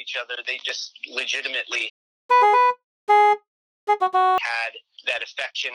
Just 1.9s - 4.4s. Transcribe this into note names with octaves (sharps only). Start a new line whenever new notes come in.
B4
G#4
B4
G#4
G#4
F#4
F#4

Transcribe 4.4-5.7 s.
had that affection